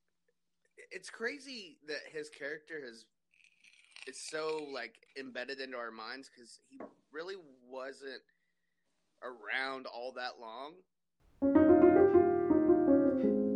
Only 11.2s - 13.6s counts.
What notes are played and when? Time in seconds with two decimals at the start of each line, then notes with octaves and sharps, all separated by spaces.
11.42 C#4
11.55 D#4
11.69 F4
11.82 F4
11.96 G4
12.14 F4
12.50 D#4
12.68 F4
12.87 C#4
13.05 C4
13.23 G#3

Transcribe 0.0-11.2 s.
it's crazy that his character has is so like embedded into our minds because he really wasn't around all that long.